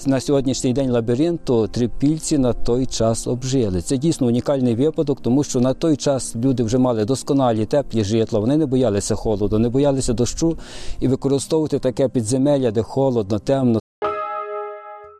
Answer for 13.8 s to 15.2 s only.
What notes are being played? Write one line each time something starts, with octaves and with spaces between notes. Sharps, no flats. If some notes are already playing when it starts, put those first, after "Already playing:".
G#4 D#5 D#6 E6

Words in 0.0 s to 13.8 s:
на сьогоднішній день лабіринту трипільці на той час обжили. Це дійсно унікальний випадок, тому що на той час люди вже мали досконалі теплі житла, вони не боялися холоду, не боялися дощу і використовувати таке підземелля, де холодно, темно,